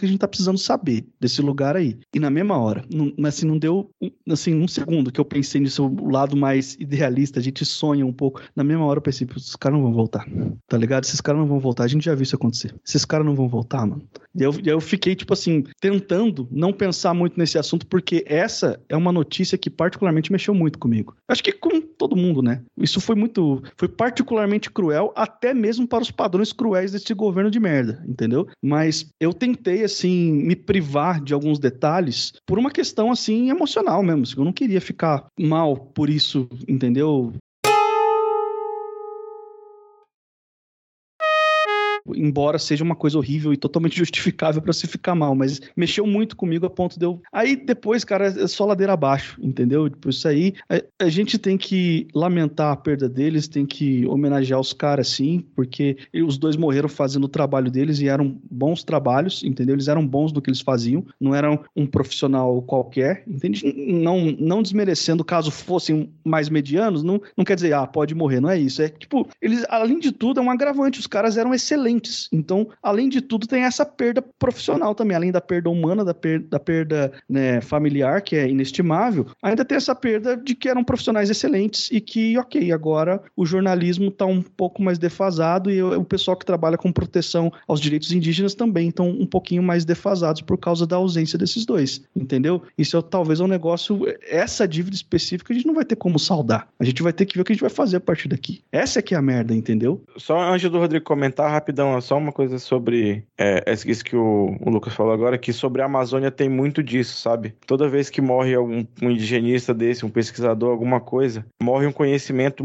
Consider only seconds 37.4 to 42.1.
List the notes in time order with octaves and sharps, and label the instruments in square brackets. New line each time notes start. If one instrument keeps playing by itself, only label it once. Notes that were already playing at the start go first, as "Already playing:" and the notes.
[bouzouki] G#4 A4
[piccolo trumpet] D#5
G#4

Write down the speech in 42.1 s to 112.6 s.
Embora seja uma coisa horrível e totalmente justificável para se ficar mal, mas mexeu muito comigo a ponto de eu. Aí depois, cara, é só ladeira abaixo, entendeu? Tipo, isso aí, a, a gente tem que lamentar a perda deles, tem que homenagear os caras, sim, porque os dois morreram fazendo o trabalho deles e eram bons trabalhos, entendeu? Eles eram bons no que eles faziam. Não era um profissional qualquer, entende? Não, não desmerecendo caso fossem mais medianos, não, não quer dizer, ah, pode morrer, não é isso. É tipo, eles, além de tudo, é um agravante, os caras eram excelentes. Então, além de tudo, tem essa perda profissional também, além da perda humana, da, per, da perda né, familiar, que é inestimável, ainda tem essa perda de que eram profissionais excelentes e que, ok, agora o jornalismo está um pouco mais defasado e o pessoal que trabalha com proteção aos direitos indígenas também estão um pouquinho mais defasados por causa da ausência desses dois, entendeu? Isso é, talvez é um negócio, essa dívida específica a gente não vai ter como saldar. A gente vai ter que ver o que a gente vai fazer a partir daqui. Essa é que é a merda, entendeu? Só antes do Rodrigo comentar rapidão, só uma coisa sobre é, isso que o, o, Lucas falou agora, que sobre a Amazônia tem muito disso, sabe? Toda vez que morre algum um indigenista desse, um pesquisador, alguma coisa, morre um conhecimento